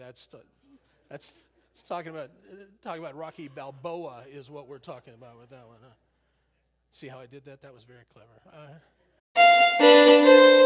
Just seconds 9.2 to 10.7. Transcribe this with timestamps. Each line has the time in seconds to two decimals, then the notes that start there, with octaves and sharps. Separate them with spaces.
9.37 F5
9.80 D4 B4
10.24 C5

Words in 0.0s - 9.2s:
That's, that's talking about talking about Rocky Balboa is what we're talking about with that one. Huh? See how I did that? That was very clever. Uh,